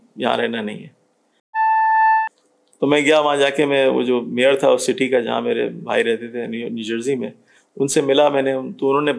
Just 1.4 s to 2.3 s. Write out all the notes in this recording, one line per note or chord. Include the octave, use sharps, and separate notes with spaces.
A5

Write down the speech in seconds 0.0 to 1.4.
یہاں رہنا نہیں ہے